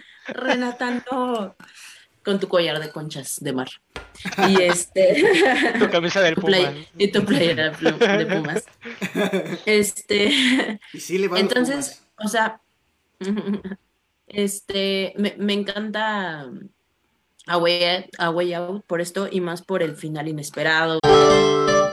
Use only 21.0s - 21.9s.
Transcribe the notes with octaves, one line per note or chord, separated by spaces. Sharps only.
D3 G3 E5 G5
D5
C5 E5
D5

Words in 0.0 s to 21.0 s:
Renata, no. Con tu collar de conchas de mar. Y este. Tu camisa del Puma. play- y tu playera de Pumas. Este. Y sí le va a los Entonces, o sea. Este. Me, me encanta. A Way, A Way Out por esto y más por el final inesperado.